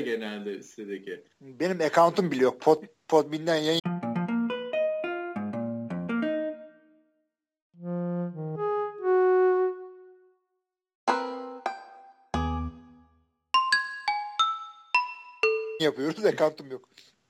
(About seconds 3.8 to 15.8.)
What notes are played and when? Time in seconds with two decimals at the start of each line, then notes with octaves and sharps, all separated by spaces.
3.85 F3
4.03 A#2
4.16 F3
4.28 A#3
4.50 B4
4.73 D#5
5.04 F4
5.36 G#2
5.53 A#2
5.90 F2
6.09 A#3
6.22 D#4
7.77 F3
8.33 D#3
8.57 G#4
9.01 F#4
11.08 C4 A#4 B4
11.66 G5
12.34 D#2 B3 G#4 D6
13.54 C6
13.72 G#6
14.08 G#5
14.39 E6
14.95 B5
15.43 A4